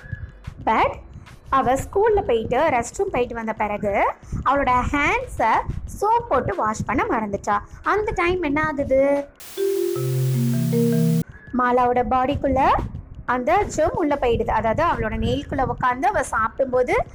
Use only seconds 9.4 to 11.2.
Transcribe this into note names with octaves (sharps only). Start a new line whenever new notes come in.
F4 G4
F4
C3
C3
A#3
E3
A#3 A#4
E3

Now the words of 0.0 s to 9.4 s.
பட் அவள் ஸ்கூலில் போயிட்டு ரெஸ்ட் ரூம் போயிட்டு வந்த பிறகு அவளோட ஹேண்ட்ஸை சோப் போட்டு வாஷ் பண்ண மறந்துட்டா. அந்த டைம் என்ன ஆகுது?